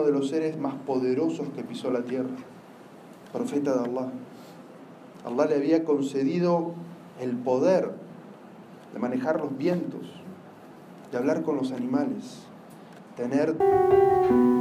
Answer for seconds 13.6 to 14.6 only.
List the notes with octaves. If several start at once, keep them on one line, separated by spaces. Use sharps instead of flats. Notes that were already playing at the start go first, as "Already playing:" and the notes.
Already playing: F#4 G4
F#4
G4
F#4
B3